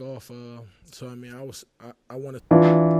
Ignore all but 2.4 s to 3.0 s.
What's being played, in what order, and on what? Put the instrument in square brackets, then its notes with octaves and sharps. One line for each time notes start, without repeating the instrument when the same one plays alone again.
[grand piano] E3 [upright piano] D4 F4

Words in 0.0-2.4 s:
off. Uh, so, I mean, I was I, I want to